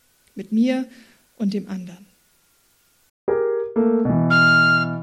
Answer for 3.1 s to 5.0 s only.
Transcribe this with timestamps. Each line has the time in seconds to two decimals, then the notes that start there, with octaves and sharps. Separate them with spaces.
3.28 G4 G#4 A#4
3.76 A3 A#3
4.05 B2 E3
4.30 F6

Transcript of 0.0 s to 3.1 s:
Mit mir und dem anderen.